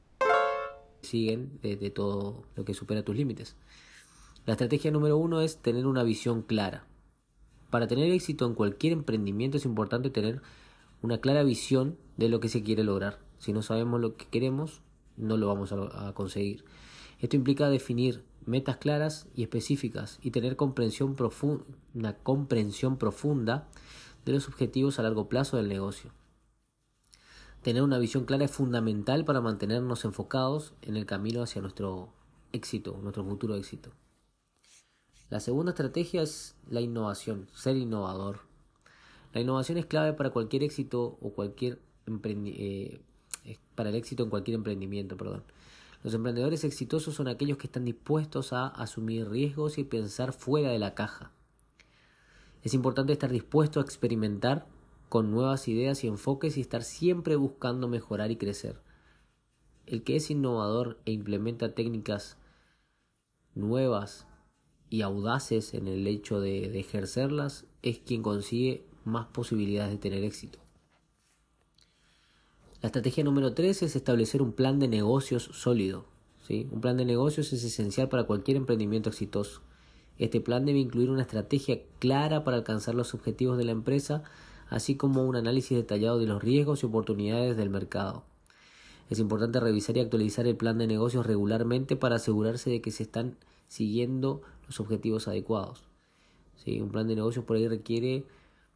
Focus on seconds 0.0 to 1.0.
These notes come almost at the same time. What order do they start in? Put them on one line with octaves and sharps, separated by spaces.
C5 A4 F5 C#5